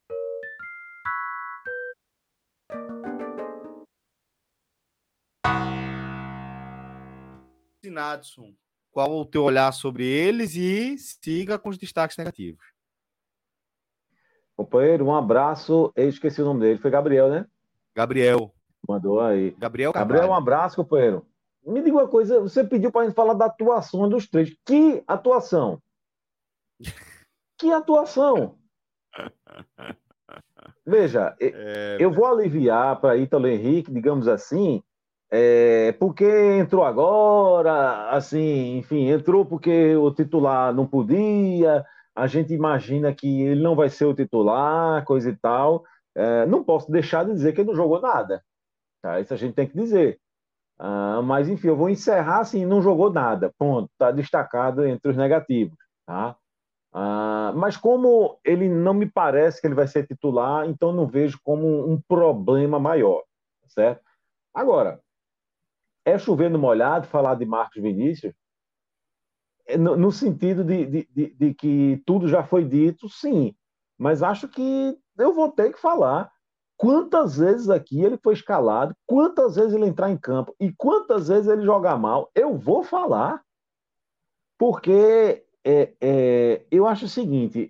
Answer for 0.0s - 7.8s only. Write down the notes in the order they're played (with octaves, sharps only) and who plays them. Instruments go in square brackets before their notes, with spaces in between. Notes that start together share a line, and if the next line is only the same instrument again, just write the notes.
[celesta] A#4 C#5
A6
F6 C7
B5 C#6 E6 F#6 G#6 B6
B4 G6
[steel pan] A#3 D5 D#5
A#3
B3 D4 G4 F#5
A4 D5
G#4 A4 C5 D#5
D#4
[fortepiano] C2 F#5 B5 C#6 D#6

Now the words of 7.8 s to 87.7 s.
e Natson. Qual o teu olhar sobre eles e siga com os destaques negativos. Companheiro, um abraço. Eu esqueci o nome dele. Foi Gabriel, né? Gabriel. Mandou aí. Gabriel Carvalho. Gabriel, um abraço, companheiro. Me diga uma coisa, você pediu para a gente falar da atuação dos três. Que atuação? que atuação? Veja, é... eu vou aliviar para Ítalo Henrique, digamos assim, é, porque entrou agora, assim, enfim, entrou porque o titular não podia, a gente imagina que ele não vai ser o titular, coisa e tal. É, não posso deixar de dizer que ele não jogou nada. Tá? Isso a gente tem que dizer. Uh, mas, enfim, eu vou encerrar assim, não jogou nada. Ponto. Está destacado entre os negativos. Tá? Uh, mas como ele não me parece que ele vai ser titular, então não vejo como um problema maior. Certo? Agora, é chover no molhado falar de Marcos Vinícius? É, no, no sentido de, de, de, de que tudo já foi dito, sim. Mas acho que eu vou ter que falar quantas vezes aqui ele foi escalado, quantas vezes ele entrar em campo e quantas vezes ele jogar mal, eu vou falar. Porque é, é, eu acho o seguinte: